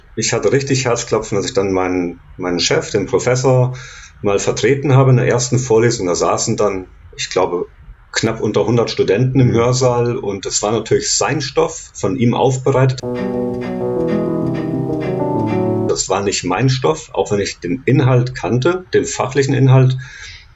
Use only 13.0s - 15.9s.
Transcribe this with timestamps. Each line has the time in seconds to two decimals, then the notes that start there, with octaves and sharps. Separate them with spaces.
13.03 B2
13.19 G3
13.34 B2
13.49 B2
13.65 F#3
13.80 B2
13.96 E3
14.11 G#3
14.27 E3
14.42 C3
14.58 D#3
14.73 C3
14.89 D#3
15.04 F#3
15.19 D4
15.35 A2
15.50 F#3
15.66 A2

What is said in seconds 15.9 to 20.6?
Das war nicht mein Stoff, auch wenn ich den Inhalt kannte, den fachlichen Inhalt.